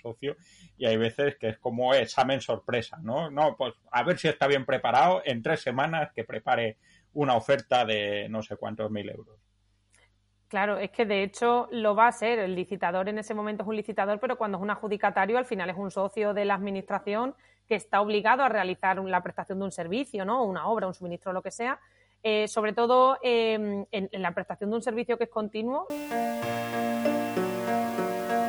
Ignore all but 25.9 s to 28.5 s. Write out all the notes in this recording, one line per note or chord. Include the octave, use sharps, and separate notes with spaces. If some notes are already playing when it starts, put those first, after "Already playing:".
Already playing: D4
A#3
A#2
A#3
D4
F#3
A#3
F#3
A#3